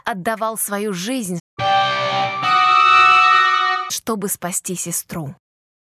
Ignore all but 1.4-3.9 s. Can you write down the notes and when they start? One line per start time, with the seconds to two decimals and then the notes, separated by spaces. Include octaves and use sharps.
1.59 C2 D5 G5 D6
2.43 F#4 D#6 E6